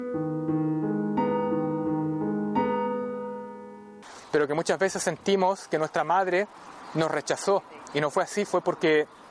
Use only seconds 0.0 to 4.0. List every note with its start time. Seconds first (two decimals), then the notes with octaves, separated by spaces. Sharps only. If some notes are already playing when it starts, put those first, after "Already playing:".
Already playing: B3
0.14 D#3
0.48 D#3
0.82 G#3
1.17 B3 A#5
1.51 D#3
1.86 D#3
2.21 G#3
2.55 B3 A#5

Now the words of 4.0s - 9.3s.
pero que muchas veces sentimos que nuestra madre nos rechazó. Y no fue así, fue porque